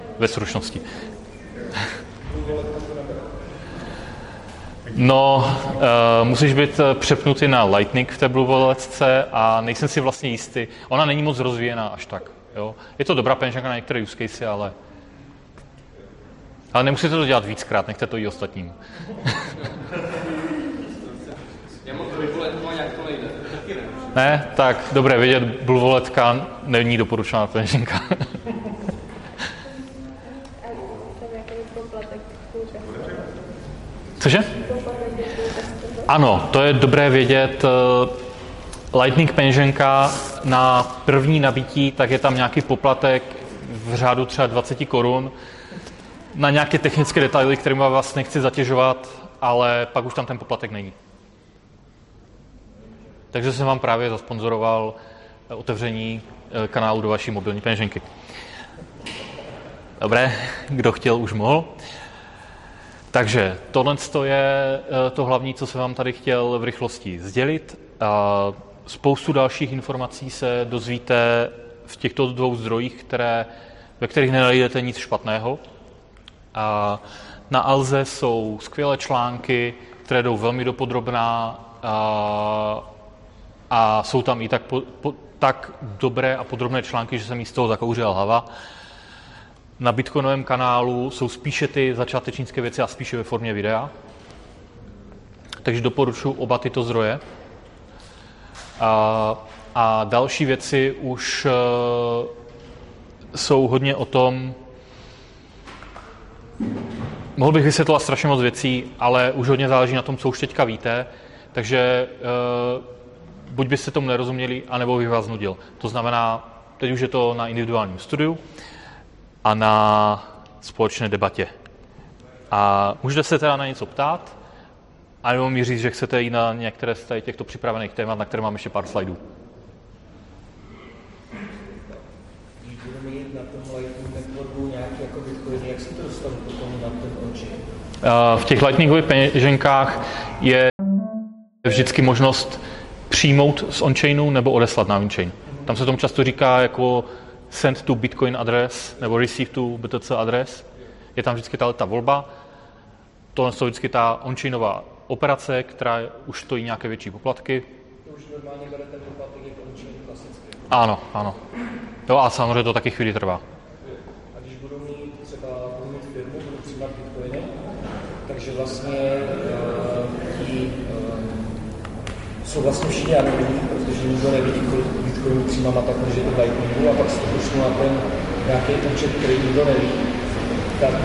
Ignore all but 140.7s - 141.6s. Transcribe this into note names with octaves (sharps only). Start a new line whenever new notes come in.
G3
A3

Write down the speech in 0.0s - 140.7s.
ve stručnosti. No, uh, musíš být eh, přepnutý na Lightning v té BlueWalletce a nejsem si vlastně jistý. Ona není moc rozvíjená až tak. Jo? Je to dobrá peněženka na některé use case, ale... Ale nemusíte to dělat víckrát, nechte to i ostatním. ne? Tak, dobré, vědět, bluvoletka není doporučená peněženka. Cože? Ano, to je dobré vědět. Lightning peněženka na první nabití, tak je tam nějaký poplatek v řádu třeba 20 korun na nějaké technické detaily, kterými vás nechci zatěžovat, ale pak už tam ten poplatek není. Takže jsem vám právě zasponzoroval eh, otevření eh, kanálu do vaší mobilní peněženky. Dobré, kdo chtěl, už mohl. Takže tohle je eh, to hlavní, co jsem vám tady chtěl v rychlosti sdělit. Spoustu dalších informací se dozvíte v těchto dvou zdrojích, které, ve kterých nenajdete nic špatného. A na Alze jsou skvělé články, které jdou velmi dopodrobná a, a jsou tam i tak, po, po, tak dobré a podrobné články, že se mi z toho zakouřila hlava. Na Bitcoinovém kanálu jsou spíše ty začátečnické věci a spíše ve formě videa. Takže doporučuji oba tyto zdroje. A, a další věci už uh, jsou hodně o tom, Mohl bych vysvětlovat strašně moc věcí, ale už hodně záleží na tom, co už teďka víte, takže uh, buď byste tomu nerozuměli, anebo bych vás nudil. To znamená, teď už je to na individuálním studiu a na společné debatě. A můžete se teda na něco ptát, a nebo mi říct, že chcete jít na některé z těchto připravených témat, na které mám ještě pár slajdů. V těch lightningových peněženkách je